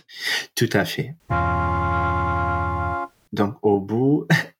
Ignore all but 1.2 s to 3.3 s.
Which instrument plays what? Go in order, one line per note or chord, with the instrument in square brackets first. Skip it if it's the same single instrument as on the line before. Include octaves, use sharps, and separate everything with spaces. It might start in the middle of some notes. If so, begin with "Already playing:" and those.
[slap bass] E2 G2 B2 [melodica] C#4 F4 F5